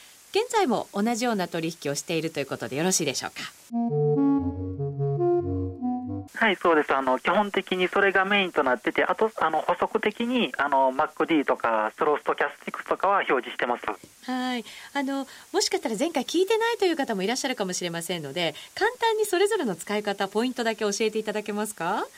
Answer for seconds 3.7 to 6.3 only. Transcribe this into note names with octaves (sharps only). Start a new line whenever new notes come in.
A#3
D3
C#4
F2
F#2
C#3
C#3
F4
F#2
B3
G2